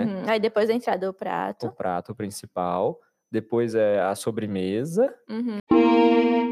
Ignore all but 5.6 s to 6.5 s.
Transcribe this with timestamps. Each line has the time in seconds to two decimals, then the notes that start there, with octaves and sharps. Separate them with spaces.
5.71 A#3 B3 E4 A#4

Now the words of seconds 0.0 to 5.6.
Uhum. Aí depois da entrada O prato. prato principal, depois é a sobremesa, Uhum.